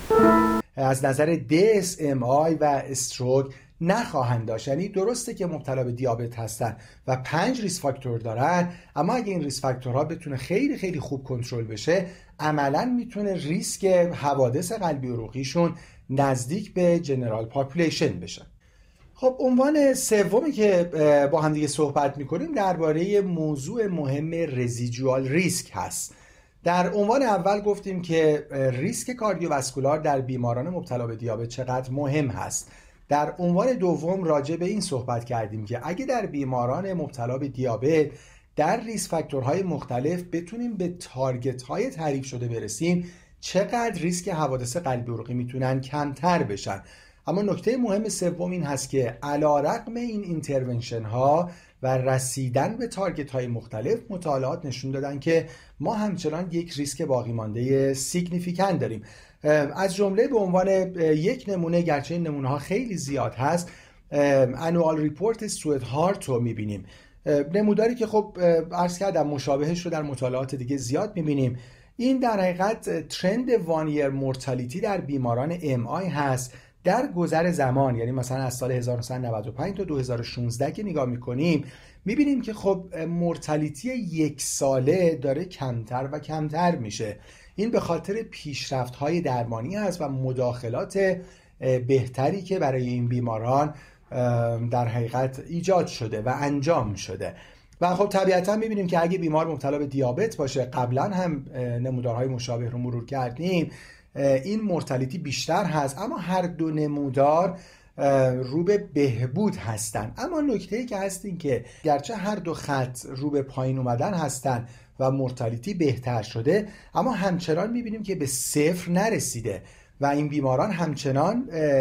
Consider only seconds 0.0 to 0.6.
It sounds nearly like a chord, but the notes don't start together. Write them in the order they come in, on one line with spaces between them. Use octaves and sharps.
A4 A#4 A3 E4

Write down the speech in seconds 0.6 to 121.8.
از نظر MI و stroke نخواهند داشت. یعنی درسته که مبتلا به دیابت هستن و پنج risk factor دارن اما اگه این risk factor ها بتونه خیلی خیلی خوب کنترل بشه عملا می‌تونه ریسک حوادث قلبی عروقیشون نزدیک به general population بشه. خب عنوان سومی که با هم دیگه صحبت می‌کنیم درباره موضوع مهم residual risk هست. در عنوان اول گفتیم که ریسک cardiovascular در بیماران مبتلا به دیابت چقدر مهم هست. در عنوان دوم راجع به این صحبت کردیم که اگه در بیماران مبتلا به دیابت در risk factor های مختلف بتونیم به target های تعریف شده برسیم چقدر ریسک حوادث قلبی عروقی می‌تونن کمتر بشن؟ اما نکته مهم سوم این هست که علی رغم این intervention ها و رسیدن به target های مختلف مطالعات نشون دادن که ما همچنان یک ریسک باقی مانده significant داریم از جمله به عنوان یک نمونه گرچه این نمونه ها خیلی زیاد هست annual report SWEDEHEART رو می‌بینیم. نموداری که خب عرض کردم مشابهش رو در مطالعات دیگه زیاد می‌بینیم. این در حقیقت trend one-year mortality در بیماران MI هست. در گذر زمان یعنی مثلا از سال 1995 تا 2016 که نگاه می‌کنیم می‌بینیم که خب مورتالیتی یک ساله داره کمتر و کمتر میشه. این به خاطر پیشرفت های درمانی هست و مداخلات بهتری که برای این بیماران در حقیقت ایجاد شده و انجام شده. و خب طبیعتا می‌بینیم که اگه بیمار مبتلا به دیابت باشه قبلا هم نمودارهای مشابه رو مرور کردیم این مرتلیتی بیشتر هست اما هر دو نمودار رو به بهبود هستن. اما نکته ای که هست این که گرچه هر دو خط رو به پایین اومدن هستن و مرتلیتی بهتر شده اما همچنان می‌بینیم که به صفر نرسیده و این بیماران همچنان